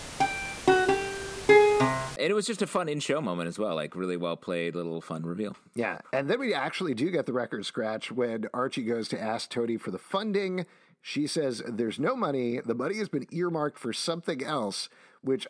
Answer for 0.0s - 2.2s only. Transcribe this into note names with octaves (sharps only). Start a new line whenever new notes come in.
G5
F#4
G4
G#4
C3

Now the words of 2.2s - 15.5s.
and it was just a fun in-show moment as well, like really well played, little fun reveal. Yeah, and then we actually do get the record scratch when Archie goes to ask Toni for the funding. She says there's no money. The money has been earmarked for something else, which